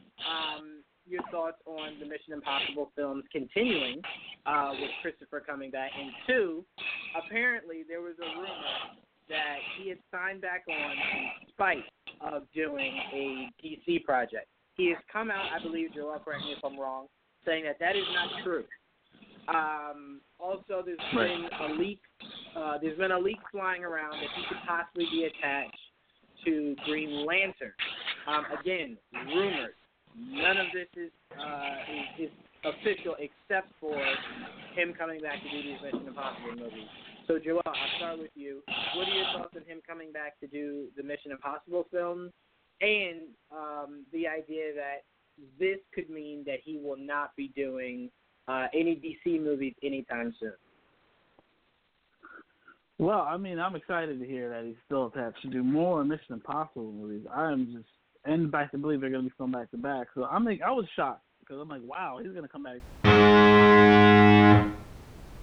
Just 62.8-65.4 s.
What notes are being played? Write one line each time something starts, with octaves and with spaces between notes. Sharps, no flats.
G#2 G#3